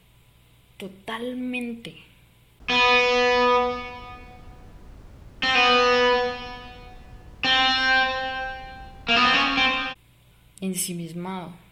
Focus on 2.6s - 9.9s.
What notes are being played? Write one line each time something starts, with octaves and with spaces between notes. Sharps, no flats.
B3
C4
B3
C4
A#3
B3
C4
C#4
C4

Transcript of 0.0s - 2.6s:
totalmente